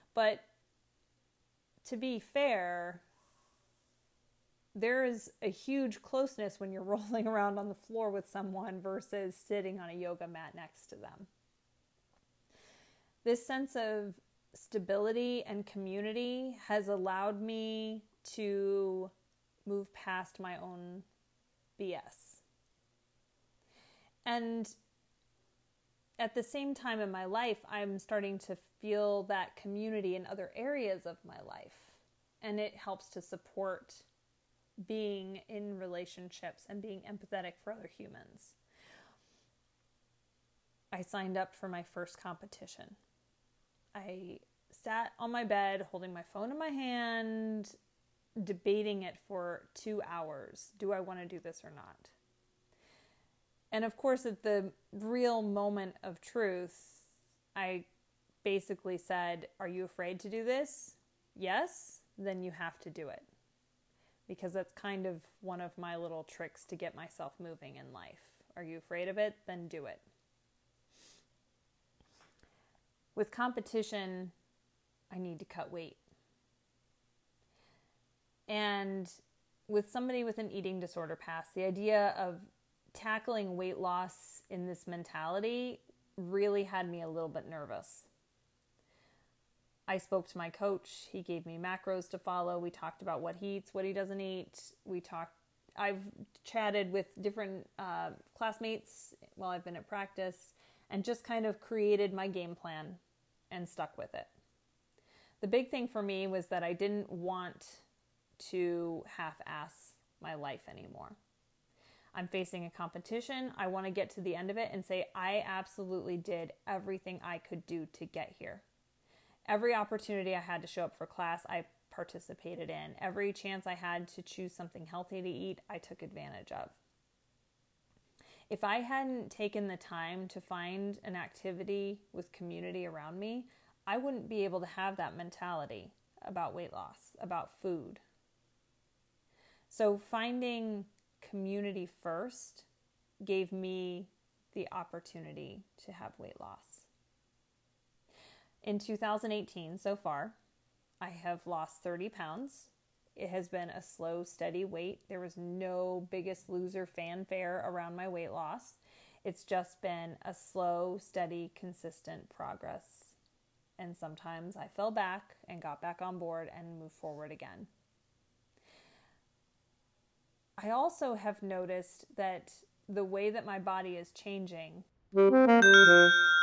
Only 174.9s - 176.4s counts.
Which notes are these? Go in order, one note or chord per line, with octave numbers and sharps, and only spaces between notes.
G3
C4
A#3
G3 G6
F6
F3